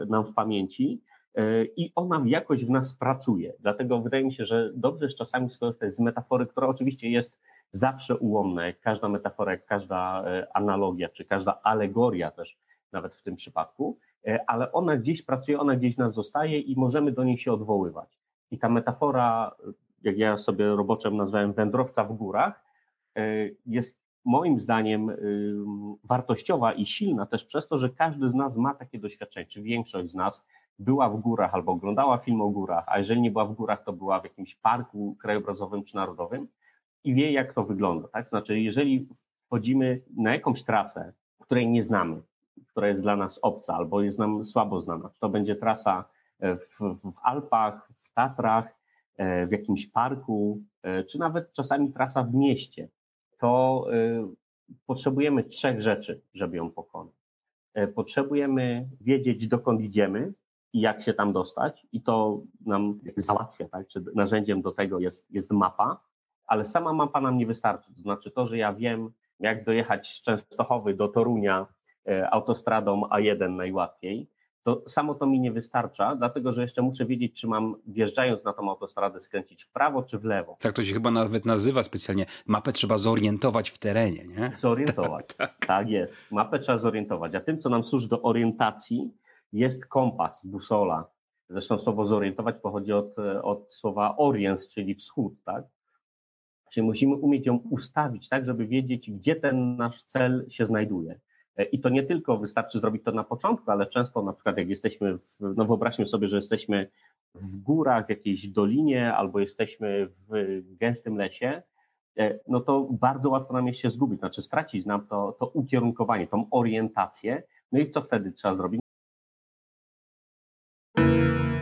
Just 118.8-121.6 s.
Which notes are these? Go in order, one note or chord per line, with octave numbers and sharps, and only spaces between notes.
E2 C#3 E3 A#3